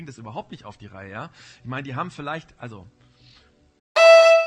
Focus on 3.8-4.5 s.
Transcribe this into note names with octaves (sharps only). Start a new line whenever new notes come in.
E5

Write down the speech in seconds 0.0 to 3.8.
das überhaupt nicht auf die Reihe, ja. Ich meine, die haben vielleicht, also,